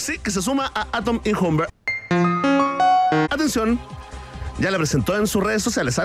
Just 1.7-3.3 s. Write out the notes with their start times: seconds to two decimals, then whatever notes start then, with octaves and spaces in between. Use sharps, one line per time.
1.88 C7
2.11 F3
2.24 D#6
2.44 C#4
2.59 C#6
2.80 F#5
3.12 D#3